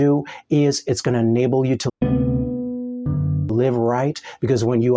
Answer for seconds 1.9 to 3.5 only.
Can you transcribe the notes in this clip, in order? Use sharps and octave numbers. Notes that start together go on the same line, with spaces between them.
D2 C3 B3
F#2 D3